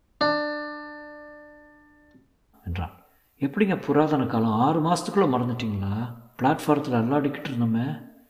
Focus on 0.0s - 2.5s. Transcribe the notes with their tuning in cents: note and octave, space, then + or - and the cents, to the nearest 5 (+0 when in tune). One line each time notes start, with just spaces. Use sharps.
D4 +20